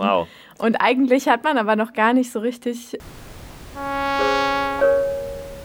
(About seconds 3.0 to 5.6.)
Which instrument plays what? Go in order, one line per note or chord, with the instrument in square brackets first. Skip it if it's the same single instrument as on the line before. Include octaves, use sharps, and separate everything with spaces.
[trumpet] C#4
[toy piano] G#4 C5
A#4 C#5 G#5